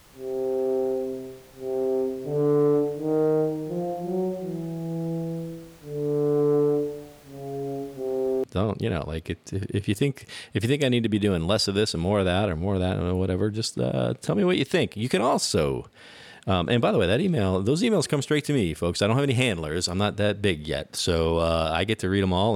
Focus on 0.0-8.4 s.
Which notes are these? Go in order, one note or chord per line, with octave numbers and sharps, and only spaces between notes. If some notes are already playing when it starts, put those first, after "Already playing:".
C3
C3
D3
D#3
F3
F#3
E3
D3
C#3
C3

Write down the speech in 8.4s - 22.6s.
Don't you know? Like it, if you think if you think I need to be doing less of this and more of that or more of that or whatever, just uh, tell me what you think. You can also. Um, and by the way, that email, those emails come straight to me, folks. I don't have any handlers. I'm not that big yet, so uh, I get to read them all.